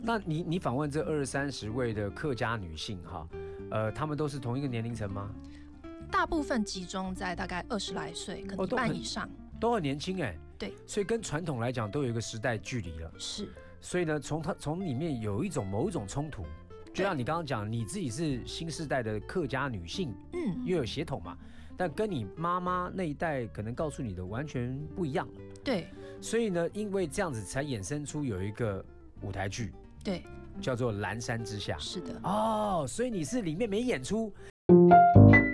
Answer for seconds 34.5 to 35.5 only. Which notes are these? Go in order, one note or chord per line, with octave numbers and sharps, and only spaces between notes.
F3
F5
G#1
B6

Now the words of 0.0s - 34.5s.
那你你访问这二三十位的客家女性哈，呃，她们都是同一个年龄层吗？大部分集中在大概二十来岁，可能一半以上，都很年轻哎。对，所以跟传统来讲都有一个时代距离了。是。所以呢，从它从里面有一种某一种冲突，就像你刚刚讲，你自己是新时代的客家女性，嗯，又有血统嘛，但跟你妈妈那一代可能告诉你的完全不一样。对，所以呢，因为这样子才衍生出有一个舞台剧。对。叫做《蓝山之下》，是的哦，所以你是里面没演出，